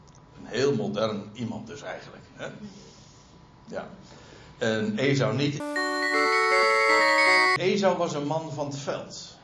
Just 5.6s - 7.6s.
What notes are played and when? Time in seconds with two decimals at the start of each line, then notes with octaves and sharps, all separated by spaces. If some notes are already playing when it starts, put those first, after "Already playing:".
Already playing: D4
5.76 F#4 A#6
6.03 B6
6.14 A4 C7
6.32 B6 C#7
6.51 C#5 C7
6.70 C7
6.84 C7
6.89 D#4 B6
7.01 A#6
7.08 B6
7.18 C#7
7.26 F#4 C7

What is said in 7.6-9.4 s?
Esau was een man van het veld.